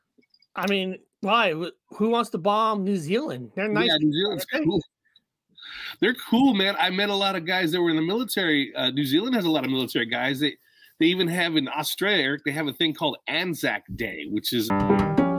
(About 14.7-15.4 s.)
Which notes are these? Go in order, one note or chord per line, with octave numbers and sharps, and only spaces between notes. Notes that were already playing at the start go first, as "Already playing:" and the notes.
Already playing: G2
C#3
G3
D#3
F3 C#4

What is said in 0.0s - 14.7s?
I mean, why? Who wants to bomb New Zealand? They're nice. yeah, New Zealand's cool. They're cool, man. I met a lot of guys that were in the military. Uh, New Zealand has a lot of military guys. They they even have in Australia, Eric, they have a thing called Anzac Day, which is